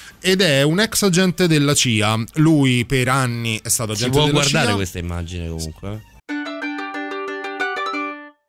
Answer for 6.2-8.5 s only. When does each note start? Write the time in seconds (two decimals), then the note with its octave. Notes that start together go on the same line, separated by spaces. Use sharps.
6.29 D4 F#5 F#6
6.45 D4 E5 E6
6.62 D4 G5 G6
6.78 G4
6.94 D4
7.11 G4
7.28 D4
7.44 G4
7.60 G4 F#5 F#6
7.76 G4 D5 D6
7.86 E6
7.93 D4 D5 D6